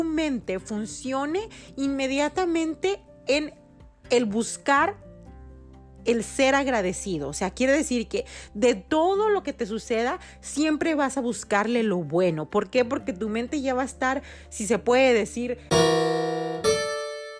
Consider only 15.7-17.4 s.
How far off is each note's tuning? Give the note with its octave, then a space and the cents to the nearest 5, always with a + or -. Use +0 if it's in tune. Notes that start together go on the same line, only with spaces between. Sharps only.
E3 +0 F#4 -35 A#4 +20
A4 +0 D5 +5